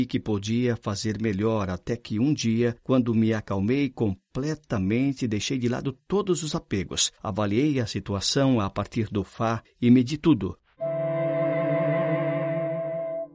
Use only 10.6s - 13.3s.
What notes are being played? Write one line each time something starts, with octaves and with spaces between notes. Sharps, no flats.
D3 E3 C5 E5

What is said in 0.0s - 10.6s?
que podia fazer melhor até que um dia, quando me acalmei completamente, deixei de lado todos os apegos, avaliei a situação a partir do Fá e medi tudo,